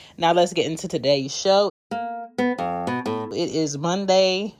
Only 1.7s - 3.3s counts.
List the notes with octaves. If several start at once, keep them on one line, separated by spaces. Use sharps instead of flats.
A#3
B3
F2
B2
A2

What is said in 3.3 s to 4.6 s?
It is Monday.